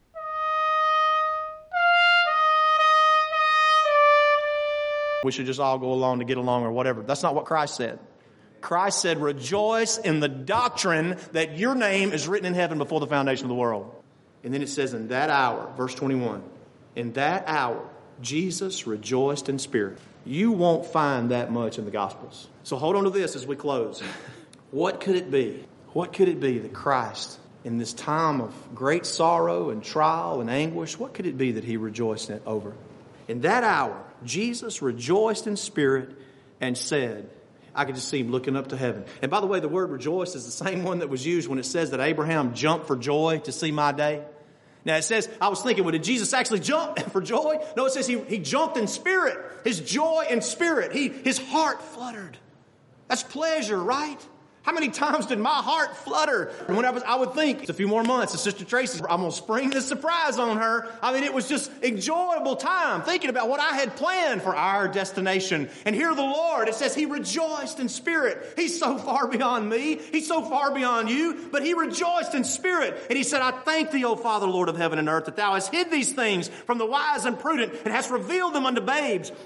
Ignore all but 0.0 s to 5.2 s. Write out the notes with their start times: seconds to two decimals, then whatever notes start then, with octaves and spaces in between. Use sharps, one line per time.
0.16 D#5
1.74 F5
2.27 D#5
2.79 D#5
3.32 D#5
3.85 D5
4.37 D5